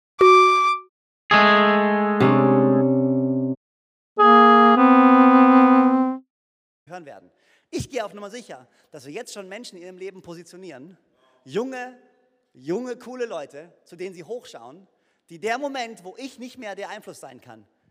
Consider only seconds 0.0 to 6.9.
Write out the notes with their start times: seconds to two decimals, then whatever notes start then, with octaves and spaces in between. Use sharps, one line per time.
0.21 F#4 D6
1.31 G#3 A3 G#4
2.20 C3 C#4 D4
4.19 A#3 G#4
4.76 B3 C4